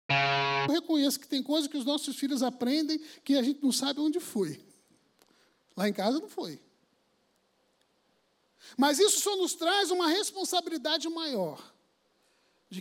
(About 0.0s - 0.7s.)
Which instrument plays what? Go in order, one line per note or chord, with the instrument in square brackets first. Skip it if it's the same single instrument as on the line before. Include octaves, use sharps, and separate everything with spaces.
[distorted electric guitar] C#3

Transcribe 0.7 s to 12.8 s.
reconheço que tem coisas que os nossos filhos aprendem que a gente não sabe onde foi. Lá em casa não foi. Mas isso só nos traz uma responsabilidade maior de